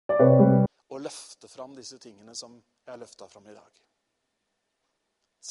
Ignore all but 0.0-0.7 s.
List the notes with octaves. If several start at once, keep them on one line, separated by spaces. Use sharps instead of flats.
D5
C3 B4 C#5
G3